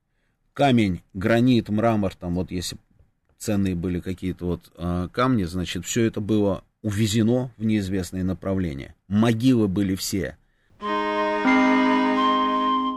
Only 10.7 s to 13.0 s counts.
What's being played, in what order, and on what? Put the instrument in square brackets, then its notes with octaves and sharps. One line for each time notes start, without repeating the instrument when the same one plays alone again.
[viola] G#3 D#4 [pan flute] C6
[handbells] C4 C7 [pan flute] B5
[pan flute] C6